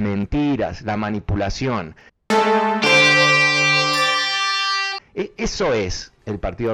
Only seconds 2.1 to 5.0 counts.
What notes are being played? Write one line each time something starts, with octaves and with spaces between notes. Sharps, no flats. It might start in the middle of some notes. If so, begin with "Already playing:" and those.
G#3 A3 A4
D3 G4 C5
D6 A6